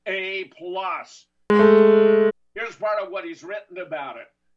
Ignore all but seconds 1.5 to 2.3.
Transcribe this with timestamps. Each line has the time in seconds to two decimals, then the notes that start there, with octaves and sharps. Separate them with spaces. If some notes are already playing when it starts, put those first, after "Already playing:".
Already playing: G#3
1.59 A3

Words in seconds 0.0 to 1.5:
A plus."